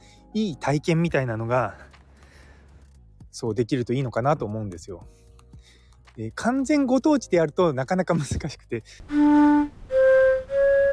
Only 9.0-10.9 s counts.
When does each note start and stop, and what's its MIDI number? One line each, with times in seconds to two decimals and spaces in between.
9.10 9.60 62
9.91 10.32 72
10.50 10.90 73